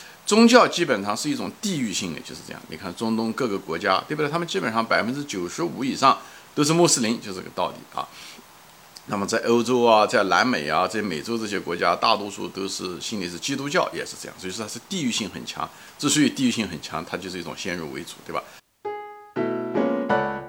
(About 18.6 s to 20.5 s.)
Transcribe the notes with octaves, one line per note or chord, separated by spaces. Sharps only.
G#4
B2 A3 E4
F3 G#3 A#3 B3 C#4
C#2 A4 C#5 D5 F#5 B5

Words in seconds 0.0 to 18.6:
宗教基本上是一种地域性的，就是这样。你看中东各个国家，对不对？他们基本上百分之九十五以上都是穆斯林，就这个道理啊。那么在欧洲啊，在南美啊，在美洲这些国家，大多数都是信的是基督教，也是这样，所以说它是地域性很强。之所以地域性很强，它就是一种先入为主，对吧？